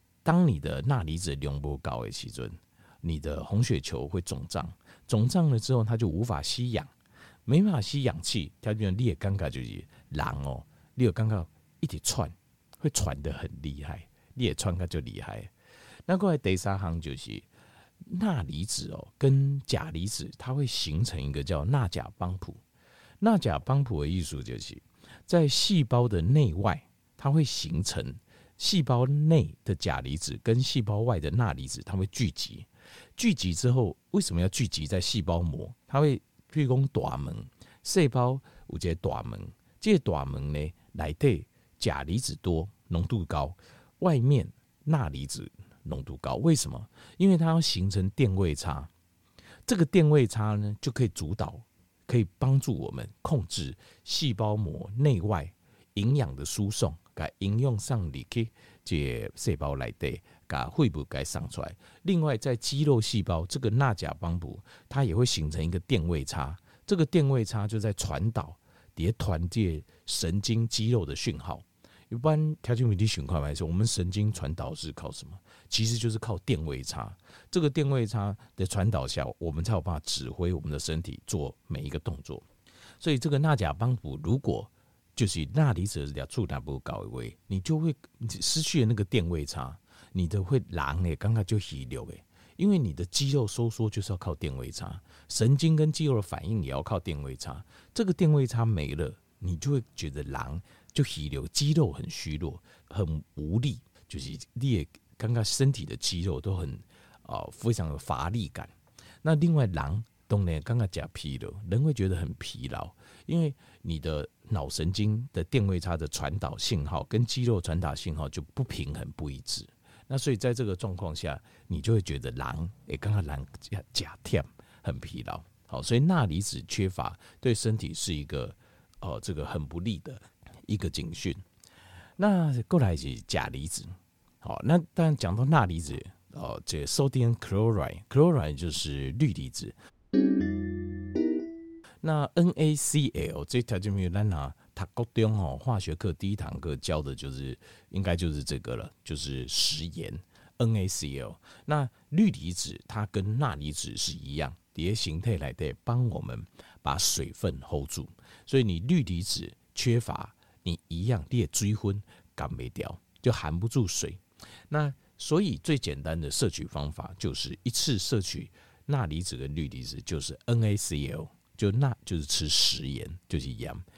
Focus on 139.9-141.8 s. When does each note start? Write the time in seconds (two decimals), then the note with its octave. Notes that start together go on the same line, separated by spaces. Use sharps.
140.13 G3 C4 C#4 D#4 F#4 G#4
140.40 F2 G3 D#4 F4 A6
141.15 B3 D#4 E4 G4 A#4
141.40 E4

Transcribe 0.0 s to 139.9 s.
当你的钠离子浓度高的时候，你的红血球会肿胀，肿胀了之后，它就无法吸氧，没办法吸氧气。它就你也尴尬，就是狼哦，你有尴尬一直喘，会喘得很厉害，你也喘个就厉害。那过来第三行就是钠离子哦，跟钾离子，它会形成一个叫钠钾帮浦。钠钾帮浦的意思就是。在细胞的内外，它会形成细胞内的钾离子跟细胞外的钠离子，它会聚集。聚集之后，为什么要聚集在细胞膜？它会提供短门，细胞有这短门，这个短门呢，来对钾离子多，浓度高，外面钠离子浓度高。为什么？因为它要形成电位差，这个电位差呢，就可以主导。可以帮助我们控制细胞膜内外营养的输送，该应用上力去这细胞来对，该会不该上出来。另外，在肌肉细胞，这个钠钾帮补，它也会形成一个电位差，这个电位差就在传导，也传递神经肌肉的讯号。一般条件媒体循环来说，我们神经传导是靠什么？其实就是靠电位差。这个电位差的传导下，我们才有办法指挥我们的身体做每一个动作。所以，这个钠钾帮补如果就是钠离子的触达不高位，你就会失去了那个电位差，你的会狼诶，刚刚就遗留诶，因为你的肌肉收缩就是要靠电位差，神经跟肌肉的反应也要靠电位差。这个电位差没了，你就会觉得狼。就体流肌肉很虚弱，很无力，就是你也刚刚身体的肌肉都很啊、呃，非常有乏力感。那另外，狼当然刚刚讲疲劳，人会觉得很疲劳，因为你的脑神经的电位差的传导信号跟肌肉传导信号就不平衡不一致。那所以在这个状况下，你就会觉得狼也，刚刚狼假假跳很疲劳。好，所以钠离子缺乏对身体是一个哦、呃，这个很不利的。一个警讯，那过来是钾离子，好，那当然讲到钠离子 哦，这 sodium chloride，chloride 就是氯离子。